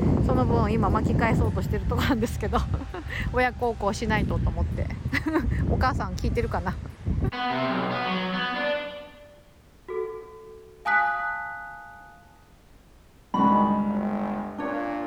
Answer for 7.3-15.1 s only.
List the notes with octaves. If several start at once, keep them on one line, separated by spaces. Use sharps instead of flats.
B3
C3
B1
B3
F#3
B3
D4
F#4 A4
F5 G#5 A5 D#6 F#6 B6
C#2 G2 D#3 F#4 B5
G1
A#2 D4 C#5